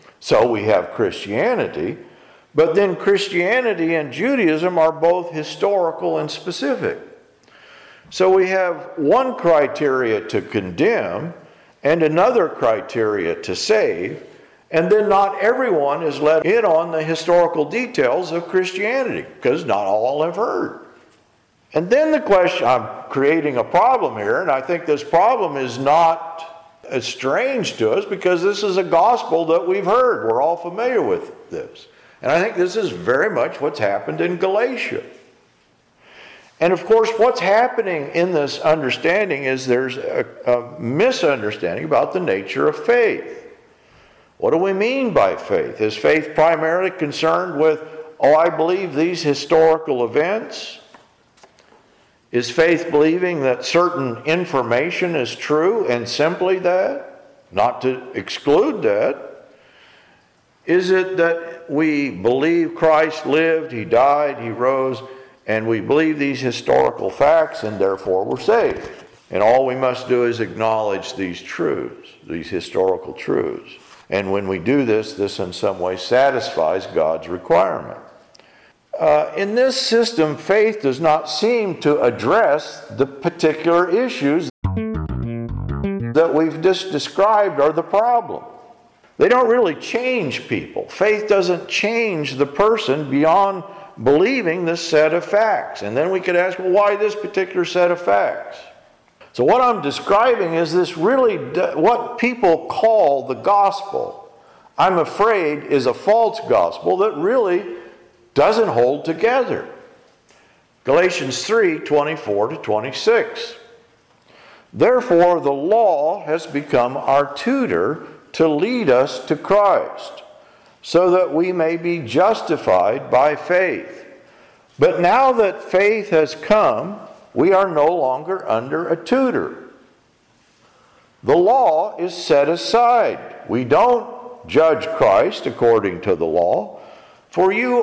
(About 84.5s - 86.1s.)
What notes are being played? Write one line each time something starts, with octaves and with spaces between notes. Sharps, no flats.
F#2
A3
D#2
B1
A#2
F#1
C#2
G3
A#2